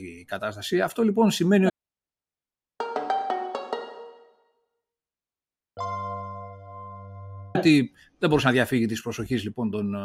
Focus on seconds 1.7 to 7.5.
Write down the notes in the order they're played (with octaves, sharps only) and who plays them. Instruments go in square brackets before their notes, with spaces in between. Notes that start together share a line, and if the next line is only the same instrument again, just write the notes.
[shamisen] A#4
D3
G5
F#4
C#5
A#4
[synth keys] G2 F5 C6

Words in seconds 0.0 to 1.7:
η κατάσταση. Αυτό λοιπόν σημαίνει ναι.